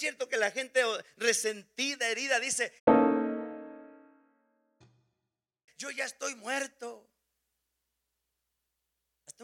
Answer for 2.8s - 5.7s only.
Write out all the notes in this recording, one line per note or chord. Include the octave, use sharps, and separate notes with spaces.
A#3 C#4 D#4 A4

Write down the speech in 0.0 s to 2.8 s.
cierto que la gente resentida, herida, dice,